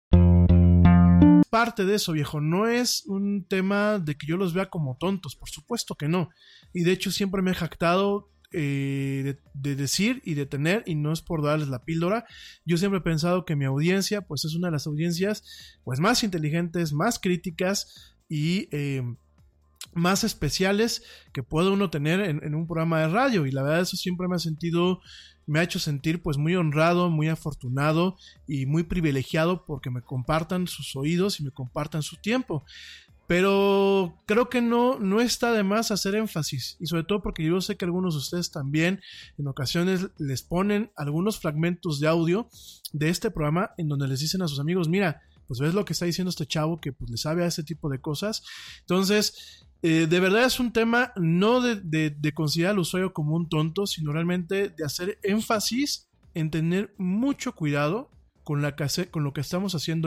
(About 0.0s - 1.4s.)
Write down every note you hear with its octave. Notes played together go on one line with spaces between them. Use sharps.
F2
F2
F3
D4